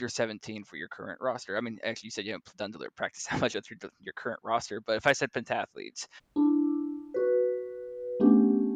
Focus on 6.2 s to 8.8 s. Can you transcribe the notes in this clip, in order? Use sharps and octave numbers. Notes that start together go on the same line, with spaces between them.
D4 E4
F#4 B4
A3 B3 C#4 D4 G4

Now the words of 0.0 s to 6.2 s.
your 17 for your current roster? I mean actually you said you haven't done deliberate practice that much with your, your current roster but if i said pentathletes